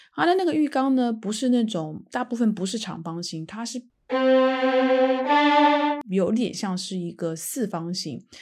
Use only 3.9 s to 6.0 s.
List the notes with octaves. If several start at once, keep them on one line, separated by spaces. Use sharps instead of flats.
C4
D4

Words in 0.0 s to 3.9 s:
它的那个浴缸呢不是那种大部分不是长方形，它是。